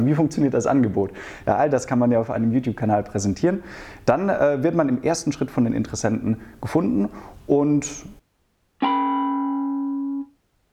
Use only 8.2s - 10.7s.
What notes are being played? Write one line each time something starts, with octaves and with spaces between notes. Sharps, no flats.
C#4 G5 A#5 B5